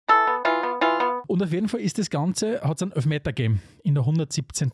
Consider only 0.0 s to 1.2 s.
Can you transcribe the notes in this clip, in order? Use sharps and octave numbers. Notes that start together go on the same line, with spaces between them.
E3 A4
B3
E3 F4
B3
E3 F4
B3